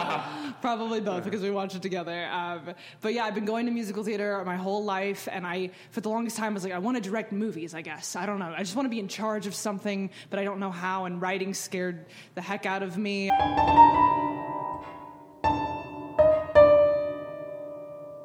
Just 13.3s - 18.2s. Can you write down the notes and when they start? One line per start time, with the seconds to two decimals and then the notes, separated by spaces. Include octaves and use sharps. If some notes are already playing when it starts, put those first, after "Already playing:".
Already playing: G5
13.39 G#5
13.57 A5
13.68 A5
13.76 A#5
13.94 B5
15.44 A5
16.19 D#5
16.55 D5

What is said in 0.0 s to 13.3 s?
Probably both because we watched it together. Um, but yeah, I've been going to musical theater my whole life, and I, for the longest time, was like, I want to direct movies. I guess I don't know. I just want to be in charge of something, but I don't know how. And writing scared the heck out of me.